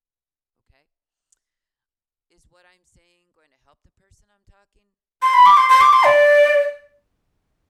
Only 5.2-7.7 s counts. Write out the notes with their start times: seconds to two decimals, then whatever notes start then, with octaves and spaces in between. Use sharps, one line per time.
5.22 C6
5.34 B5
5.46 D6
5.57 C6
5.69 C6
5.81 D6
5.93 C6
6.05 D5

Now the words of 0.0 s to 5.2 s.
Okay? Is what I'm saying going to help the person I'm talking